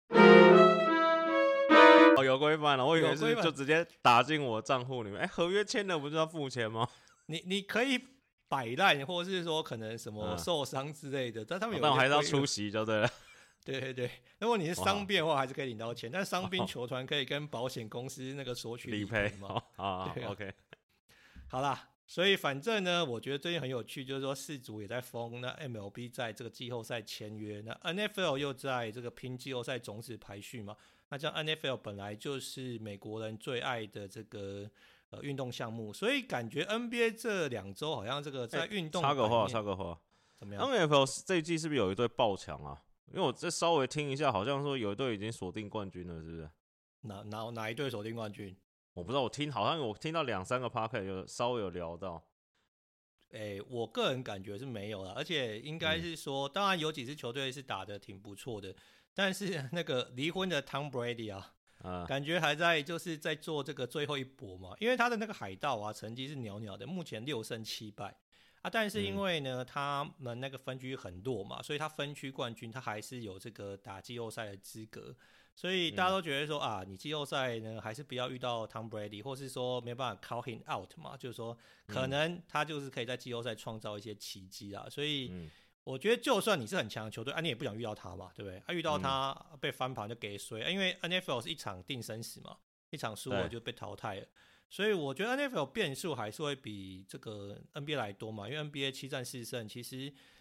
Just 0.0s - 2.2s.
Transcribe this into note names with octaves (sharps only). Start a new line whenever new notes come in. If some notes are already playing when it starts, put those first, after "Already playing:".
F3 G#3 F#4 A#4
E5
E4
C#5
D#4 E4 B4 D5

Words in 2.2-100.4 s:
哦，有规范了，我以为是就直接打进我账户里面。哎、欸，合约签了不是要付钱吗？你你可以摆烂，或者是说可能什么受伤之类的，嗯、但他们有，但我还是要出席就对了。对对对，如果你是伤病的话，还是可以领到钱，哇但伤兵球团可以跟保险公司那个索取理赔嘛？啊，OK，好啦，所以反正呢，我觉得最近很有趣，就是说世足也在封，那 MLB 在这个季后赛签约，那 NFL 又在这个拼季后赛种子排序嘛？那这样 NFL 本来就是美国人最爱的这个 呃运动项目，所以感觉 NBA 这两周好像这个在运动、欸、插个话，插个话，怎么样？NFL 这一季是不是有一队爆强啊？因为我再稍微听一下，好像说有一队已经锁定冠军了，是不是？哪哪哪一队锁定冠军？我不知道，我听好像我听到两三个 podcast 有稍微有聊到。诶、欸，我个人感觉是没有了，而且应该是说，嗯、当然有几支球队是打的挺不错的，但是 那个离婚的 Tom Brady 啊，啊，感觉还在就是在做这个最后一搏嘛，因为他的那个海盗啊，成绩是袅袅的，目前六胜七败。啊，但是因为呢，嗯、他们那个分区很弱嘛，所以他分区冠军，他还是有这个打季后赛的资格。所以大家都觉得说、嗯、啊，你季后赛呢，还是不要遇到 Tom Brady，或是说没办法 call him out 嘛，就是说 可能他就是可以在季后赛创造一些奇迹啊。所以我觉得，就算你是很强的球队，啊，你也不想遇到他嘛，对不对？啊，遇到他被翻盘就给谁、啊？因为 NFL 是一场定生死嘛，一场输了就被淘汰了。所以我觉得 NFL 变数还是会比这个 NBA 来多嘛，因为 NBA 七战四胜，其实